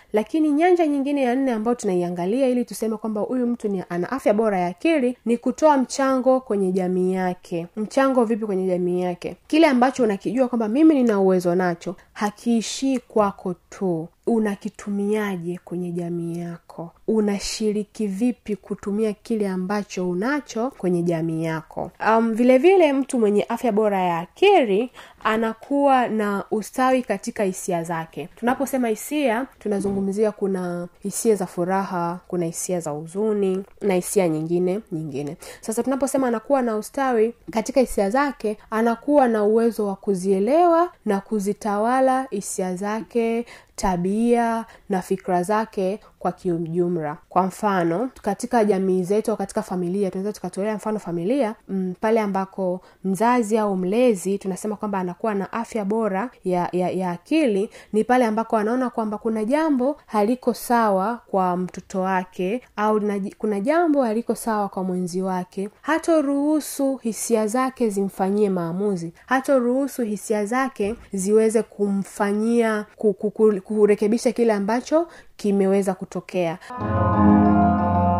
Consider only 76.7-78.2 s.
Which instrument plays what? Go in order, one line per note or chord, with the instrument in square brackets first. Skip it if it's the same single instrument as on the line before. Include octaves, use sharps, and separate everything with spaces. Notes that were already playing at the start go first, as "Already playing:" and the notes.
Already playing: [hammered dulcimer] B3
[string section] F#2 A2 [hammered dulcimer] G#3
[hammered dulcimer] F3
[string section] F2 G#2 [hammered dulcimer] G#3
[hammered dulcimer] G#3
[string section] F2 [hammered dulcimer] F4
[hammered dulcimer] B3
[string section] F#2 [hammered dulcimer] F3
[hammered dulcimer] F3